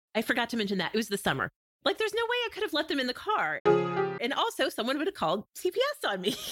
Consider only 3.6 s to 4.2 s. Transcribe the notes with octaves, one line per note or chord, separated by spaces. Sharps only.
C#3 F3 G#4
G4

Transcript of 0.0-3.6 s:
I forgot to mention that it was the summer. Like there's no way I could have left them in the car.